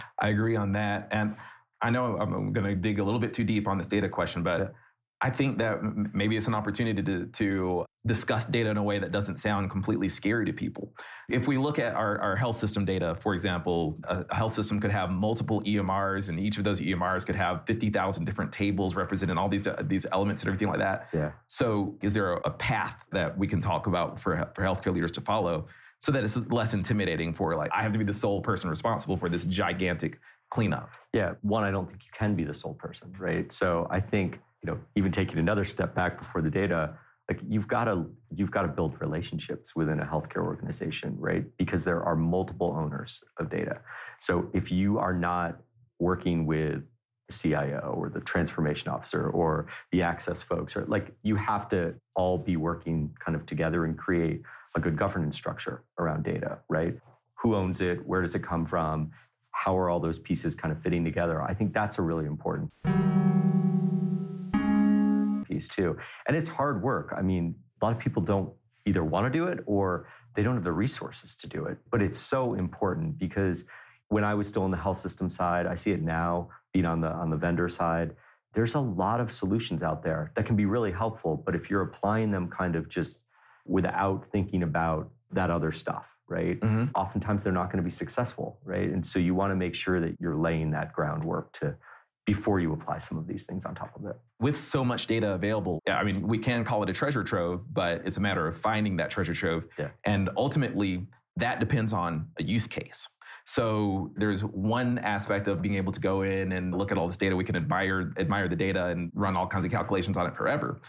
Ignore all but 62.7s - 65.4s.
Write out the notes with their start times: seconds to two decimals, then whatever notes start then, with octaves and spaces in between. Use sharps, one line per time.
62.85 D#3 F#3 G3
64.54 G#3 C#4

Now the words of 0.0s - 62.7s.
I agree on that, and I know I'm going to dig a little bit too deep on this data question, but. Yeah. I think that maybe it's an opportunity to, to discuss data in a way that doesn't sound completely scary to people. If we look at our, our health system data, for example, a health system could have multiple EMRs, and each of those EMRs could have 50,000 different tables representing all these, these elements and everything like that. Yeah. So, is there a path that we can talk about for, for healthcare leaders to follow so that it's less intimidating for, like, I have to be the sole person responsible for this gigantic cleanup? Yeah. One, I don't think you can be the sole person, right? So, I think, you know, even taking another step back before the data, like you've got to you've got to build relationships within a healthcare organization right? Because there are multiple owners of data. So if you are not working with the cio or the transformation officer or the access folks or like you have to all be working kind of together and create a good governance structure around data right? Who owns it? Where does it come from how are all those pieces kind of fitting together i think that's a really important